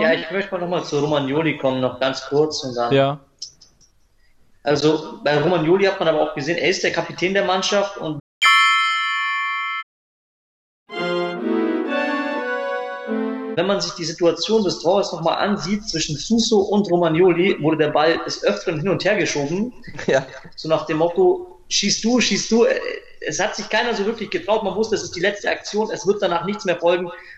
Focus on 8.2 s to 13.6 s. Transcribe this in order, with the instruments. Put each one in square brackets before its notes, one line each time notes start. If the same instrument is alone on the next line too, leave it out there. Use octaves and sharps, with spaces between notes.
[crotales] C#6 E6 A6 C7 D7 G7
[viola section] F3 F4 G#4 F5 C6
A3 B3 D#4 E4 F#4 G4
B3 C#4 D4 C#5 F#5 A5
B4 C#5 F#5
A3 C4